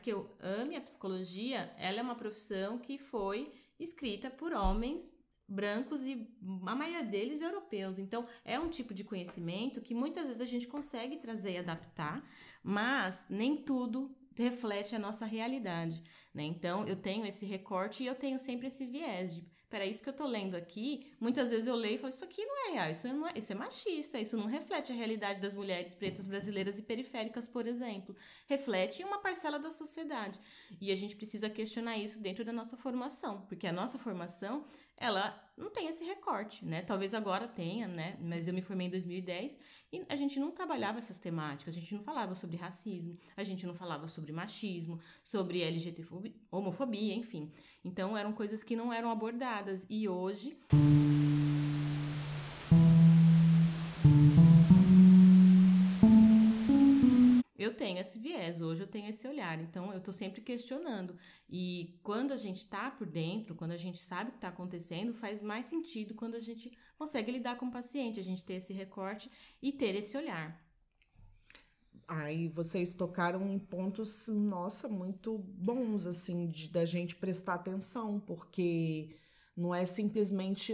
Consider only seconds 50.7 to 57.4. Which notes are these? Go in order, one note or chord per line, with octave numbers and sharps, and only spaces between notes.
D3
E3
D3
E3
F#3
A3
C#4
B3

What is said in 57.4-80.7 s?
eu tenho esse viés, hoje eu tenho esse olhar, então eu tô sempre questionando. E quando a gente tá por dentro, quando a gente sabe o que tá acontecendo, faz mais sentido quando a gente consegue lidar com o paciente, a gente ter esse recorte e ter esse olhar. Aí vocês tocaram em pontos, nossa, muito bons, assim, de, da gente prestar atenção, porque não é simplesmente